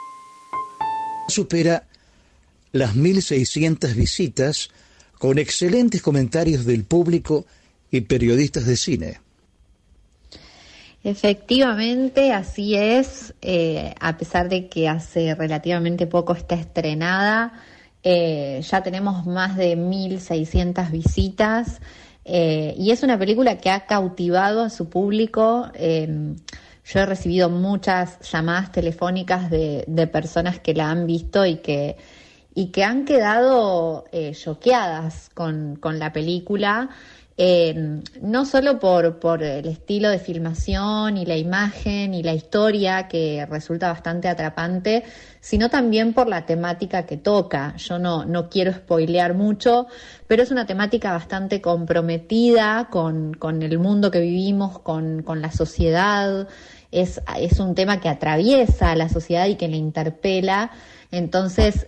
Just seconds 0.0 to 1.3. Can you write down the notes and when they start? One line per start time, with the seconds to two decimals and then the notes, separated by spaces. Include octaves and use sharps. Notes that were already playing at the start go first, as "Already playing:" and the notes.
Already playing: C6
0.53 C6
0.81 A5